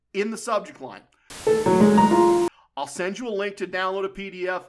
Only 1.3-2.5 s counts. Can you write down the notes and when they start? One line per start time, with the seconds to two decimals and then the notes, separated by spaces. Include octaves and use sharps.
1.47 A4
1.66 F#3
1.80 G#3
1.97 A#5
2.11 F4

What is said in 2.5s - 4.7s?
I'll send you a link to download a PDF